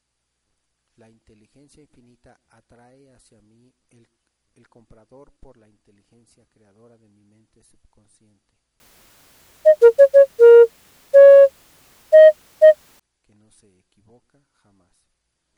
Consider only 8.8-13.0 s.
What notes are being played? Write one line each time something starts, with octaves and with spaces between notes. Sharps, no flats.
D#5
A#4
C#5
C#5
A#4
C#5
D#5
D#5